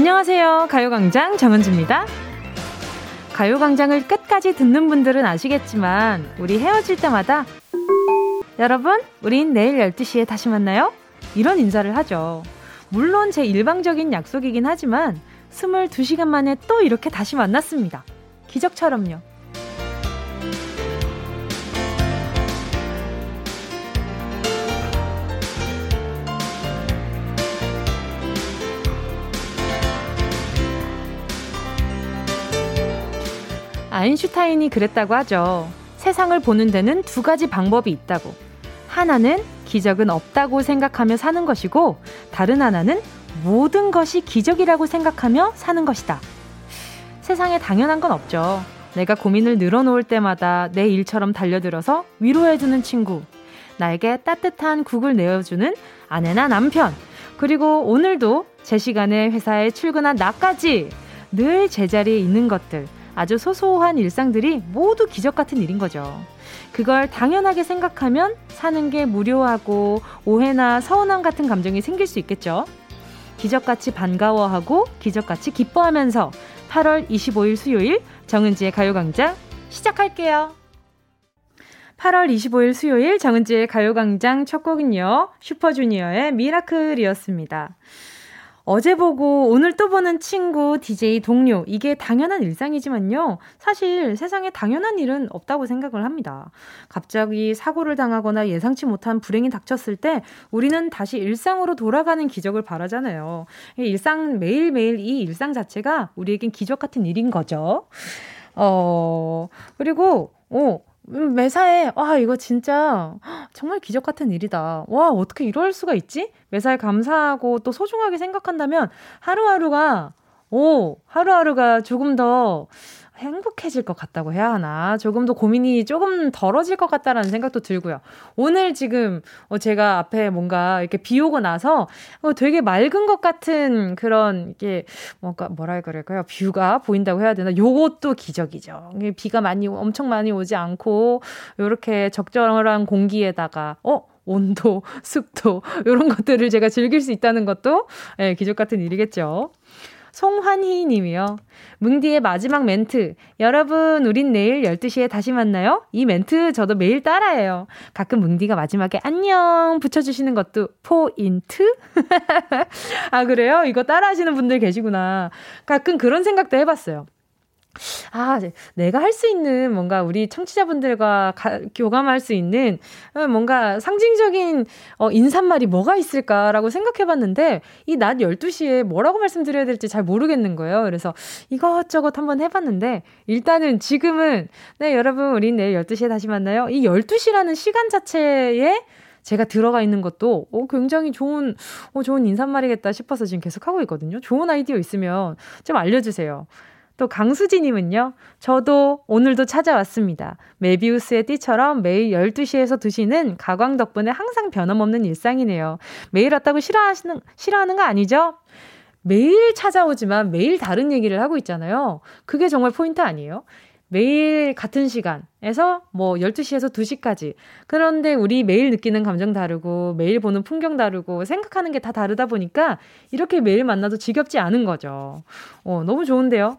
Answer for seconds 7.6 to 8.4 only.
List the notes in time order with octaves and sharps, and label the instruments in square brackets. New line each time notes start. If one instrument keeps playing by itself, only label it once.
[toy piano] F4
G4
A5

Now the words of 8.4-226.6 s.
여러분, 우린 내일 12시에 다시 만나요? 이런 인사를 하죠. 물론 제 일방적인 약속이긴 하지만, 22시간 만에 또 이렇게 다시 만났습니다. 기적처럼요. 아인슈타인이 그랬다고 하죠. 세상을 보는 데는 두 가지 방법이 있다고. 하나는 기적은 없다고 생각하며 사는 것이고, 다른 하나는 모든 것이 기적이라고 생각하며 사는 것이다. 세상에 당연한 건 없죠. 내가 고민을 늘어놓을 때마다 내 일처럼 달려들어서 위로해주는 친구, 나에게 따뜻한 국을 내어주는 아내나 남편, 그리고 오늘도 제 시간에 회사에 출근한 나까지 늘 제자리에 있는 것들, 아주 소소한 일상들이 모두 기적 같은 일인 거죠. 그걸 당연하게 생각하면 사는 게 무료하고 오해나 서운함 같은 감정이 생길 수 있겠죠. 기적같이 반가워하고 기적같이 기뻐하면서 8월 25일 수요일 정은지의 가요광장 시작할게요. 8월 25일 수요일 정은지의 가요광장 첫 곡은요. 슈퍼주니어의 미라클이었습니다. 어제 보고 오늘 또 보는 친구, DJ 동료, 이게 당연한 일상이지만요. 사실 세상에 당연한 일은 없다고 생각을 합니다. 갑자기 사고를 당하거나 예상치 못한 불행이 닥쳤을 때 우리는 다시 일상으로 돌아가는 기적을 바라잖아요. 일상, 매일매일 이 일상 자체가 우리에겐 기적 같은 일인 거죠. 어, 그리고, 어, 음, 매사에, 와, 이거 진짜 정말 기적 같은 일이다. 와, 어떻게 이럴 수가 있지? 매사에 감사하고 또 소중하게 생각한다면 하루하루가, 오, 하루하루가 조금 더 행복해질 것 같다고 해야 하나. 조금 더 고민이 조금 덜어질 것 같다라는 생각도 들고요. 오늘 지금 어 제가 앞에 뭔가 이렇게 비 오고 나서 어 되게 맑은 것 같은 그런 이게 뭔가 뭐라 그럴까요? 뷰가 보인다고 해야 되나? 요것도 기적이죠. 비가 많이 엄청 많이 오지 않고 요렇게 적절한 공기에다가 어 온도, 습도, 이런 것들을 제가 즐길 수 있다는 것도, 예, 기적 같은 일이겠죠. 송환희 님이요. 뭉디의 마지막 멘트. 여러분, 우린 내일 12시에 다시 만나요? 이 멘트 저도 매일 따라해요. 가끔 뭉디가 마지막에 안녕 붙여주시는 것도 포인트? 아, 그래요? 이거 따라 하시는 분들 계시구나. 가끔 그런 생각도 해봤어요. 아, 내가 할 수 있는 뭔가 우리 청취자분들과 가, 교감할 수 있는 어, 뭔가 상징적인 어, 인사말이 뭐가 있을까라고 생각해 봤는데 이 낮 12시에 뭐라고 말씀드려야 될지 잘 모르겠는 거예요. 그래서 이것저것 한번 해 봤는데 일단은 지금은 네, 여러분, 우리 내일 12시에 다시 만나요. 이 12시라는 시간 자체에 제가 들어가 있는 것도 어, 굉장히 좋은, 어, 좋은 인사말이겠다 싶어서 지금 계속 하고 있거든요. 좋은 아이디어 있으면 좀 알려주세요. 또 강수진님은요, 저도 오늘도 찾아왔습니다. 메비우스의 띠처럼 매일 12시에서 2시는 가광 덕분에 항상 변함없는 일상이네요. 매일 왔다고 싫어하시는, 싫어하는 거 아니죠? 매일 찾아오지만 매일 다른 얘기를 하고 있잖아요. 그게 정말 포인트 아니에요? 매일 같은 시간에서 뭐 12시에서 2시까지. 그런데 우리 매일 느끼는 감정 다르고 매일 보는 풍경 다르고 생각하는 게 다 다르다 보니까 이렇게 매일 만나도 지겹지 않은 거죠. 어, 너무 좋은데요.